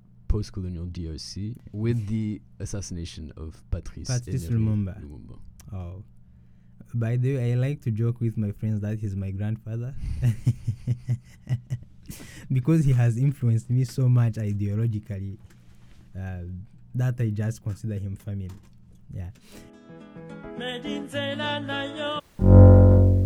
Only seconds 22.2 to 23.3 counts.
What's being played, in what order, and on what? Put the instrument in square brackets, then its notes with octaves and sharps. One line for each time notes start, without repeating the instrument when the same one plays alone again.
[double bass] F#1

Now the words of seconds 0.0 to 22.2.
post-colonial DRC with the assassination of Patrice, Patrice Lumumba. Lumumba. Oh. By the way, I like to joke with my friends that he's my grandfather. because he has influenced me so much ideologically uh, that I just consider him family. Yeah.